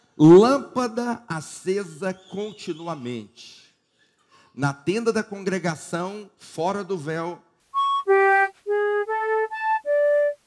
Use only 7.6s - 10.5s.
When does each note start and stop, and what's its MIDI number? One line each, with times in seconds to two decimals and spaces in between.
7.74 7.99 85
8.07 8.43 67
8.67 9.02 68
9.05 9.43 69
9.50 9.76 81
9.86 10.27 74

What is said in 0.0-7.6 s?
lâmpada acesa continuamente. Na tenda da congregação, fora do véu,